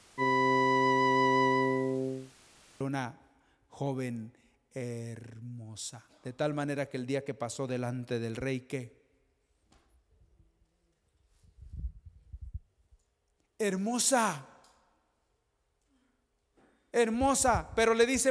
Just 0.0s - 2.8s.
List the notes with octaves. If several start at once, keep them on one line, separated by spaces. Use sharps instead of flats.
C3 B5